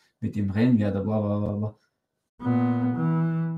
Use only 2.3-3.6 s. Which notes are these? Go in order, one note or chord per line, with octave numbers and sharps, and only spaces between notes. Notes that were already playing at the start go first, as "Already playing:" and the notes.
A#2 B3
E3